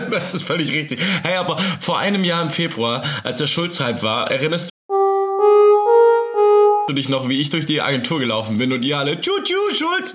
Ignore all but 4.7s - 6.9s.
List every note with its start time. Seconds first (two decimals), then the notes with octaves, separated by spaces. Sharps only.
4.91 G4
5.39 G#4
5.86 A#4
6.35 G#4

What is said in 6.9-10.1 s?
du dich noch, wie ich durch die Agentur gelaufen bin und ihr alle, tschu, tschu, Schulz!